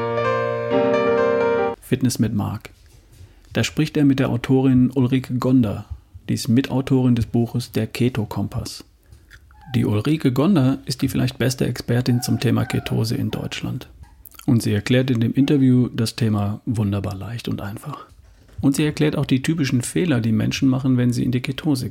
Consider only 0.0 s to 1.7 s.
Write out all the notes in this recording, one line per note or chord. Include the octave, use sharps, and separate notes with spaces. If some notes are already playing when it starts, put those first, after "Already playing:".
Already playing: A#2 A#3 D5
D5
C5
C3 G3 A#3
D5
A#4
C5
A#4
G4